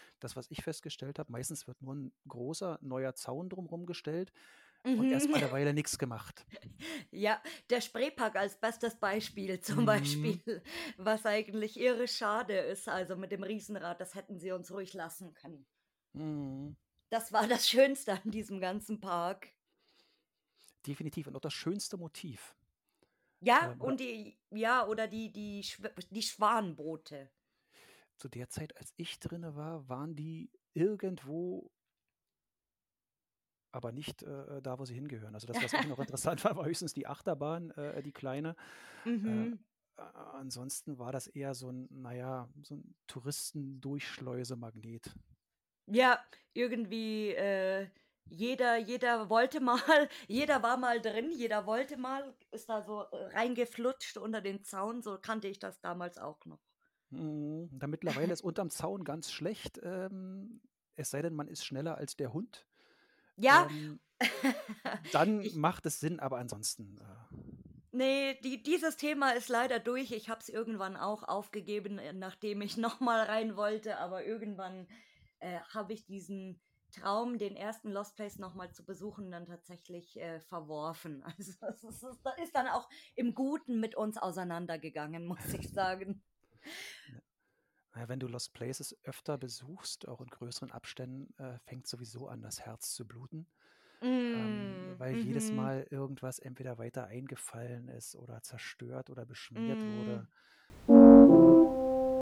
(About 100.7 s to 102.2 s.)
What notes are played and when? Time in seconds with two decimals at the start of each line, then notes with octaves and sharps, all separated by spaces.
100.89 A#3 C#4
101.26 E2 C#3 F3 C4 E4
101.64 C4